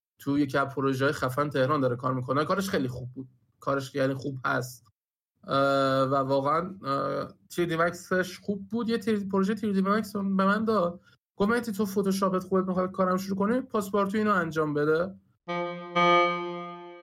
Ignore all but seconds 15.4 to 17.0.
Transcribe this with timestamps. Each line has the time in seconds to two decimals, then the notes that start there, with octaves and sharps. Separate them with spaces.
15.49 F3
15.96 F3